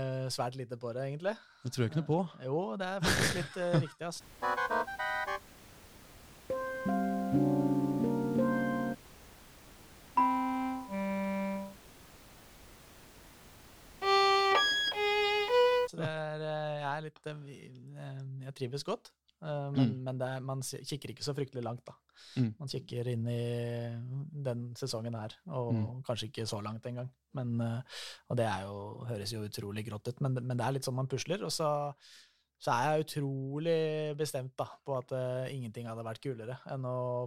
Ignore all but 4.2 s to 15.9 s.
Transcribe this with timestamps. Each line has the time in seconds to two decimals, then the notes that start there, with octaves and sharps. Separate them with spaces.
4.42 B3 C4 F#4 B4 D5 G#5
4.57 B4 C5 F#5 G#5 C6 C#6
4.70 A3 A#3 D#4 B4 C5
4.87 G5
4.99 D#5 F#5 G5 B5
5.27 G4 D5 G#5 C6 C#6
6.50 C5
6.86 G3 C4 F5
7.32 C#3 C#4 D4 F#4
8.00 A#3 A#4
8.35 A#3 C5
10.17 C4 B5
10.90 G3
14.04 G4
14.58 G#6
14.95 G#4
15.51 B4